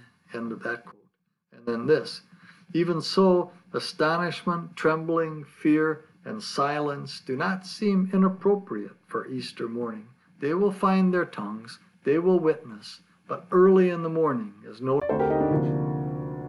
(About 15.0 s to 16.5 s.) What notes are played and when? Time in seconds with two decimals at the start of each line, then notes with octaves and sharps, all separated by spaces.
15.01 D5
15.09 D2 D3 A3 C4 A4 C5
15.19 G4 A#4
15.30 D#4 G4
15.41 D4
15.51 D2 C3 F3 A#3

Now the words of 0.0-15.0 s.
End of that quote. And then this even so, astonishment, trembling, fear, and silence do not seem inappropriate for Easter morning. They will find their tongues, they will witness, but early in the morning is no